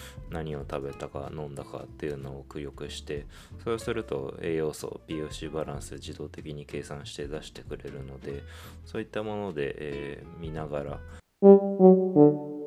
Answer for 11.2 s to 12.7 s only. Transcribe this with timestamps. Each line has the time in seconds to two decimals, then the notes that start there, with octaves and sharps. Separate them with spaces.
11.43 G3
11.80 F#3
12.16 D3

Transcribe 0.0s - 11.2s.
何を食べたか飲んだかっていうのを記録して そうすると栄養素 POC バランス自動的に計算して出してくれるので そういったもので、えー、見ながら